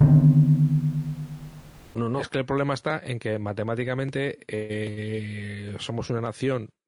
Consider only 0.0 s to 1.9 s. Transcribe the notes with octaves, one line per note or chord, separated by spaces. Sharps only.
D3 D#3 B3 C4